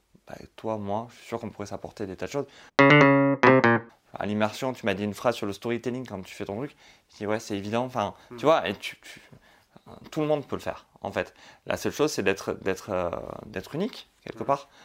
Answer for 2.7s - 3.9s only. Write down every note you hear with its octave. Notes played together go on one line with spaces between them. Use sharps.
C#3
D3
C#3
B2
C3
A#2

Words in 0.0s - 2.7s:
Bah, toi, moi, je suis sûr qu'on pourrait s'apporter des tas de choses.